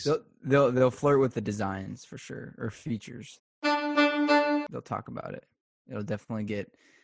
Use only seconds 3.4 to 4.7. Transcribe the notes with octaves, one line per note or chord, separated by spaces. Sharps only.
D4
D4
D4